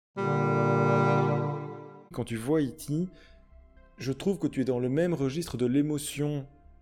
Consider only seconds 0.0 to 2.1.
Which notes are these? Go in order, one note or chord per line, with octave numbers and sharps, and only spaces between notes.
A#2 D3 G3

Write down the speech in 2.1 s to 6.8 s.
Quand tu vois E.T., je trouve que tu es dans le même registre de l'émotion